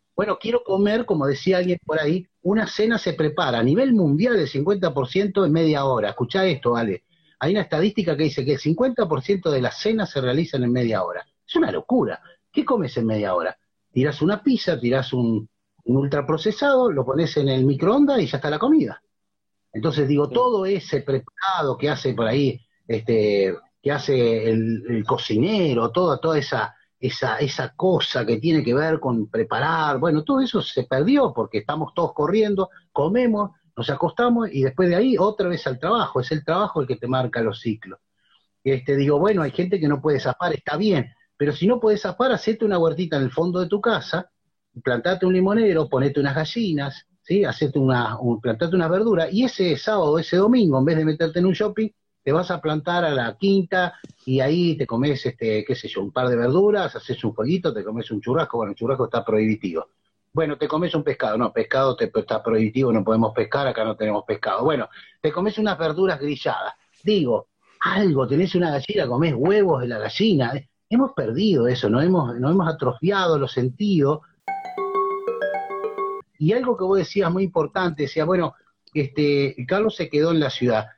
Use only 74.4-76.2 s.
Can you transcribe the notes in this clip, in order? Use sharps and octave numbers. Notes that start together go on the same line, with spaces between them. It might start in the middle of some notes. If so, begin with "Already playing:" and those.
G5
F#5
G4
G4
G4
A#4
D5
G5
G4
A4
G4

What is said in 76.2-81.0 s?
Y algo que vos decías muy importante, decía, bueno, este, Carlos se quedó en la ciudad.